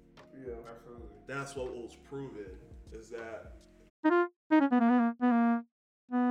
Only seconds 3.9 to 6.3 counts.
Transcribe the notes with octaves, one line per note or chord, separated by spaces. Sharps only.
D#4
F4
D#4
C#4
B3
A#3
B3
A#3
B3
A#3
B3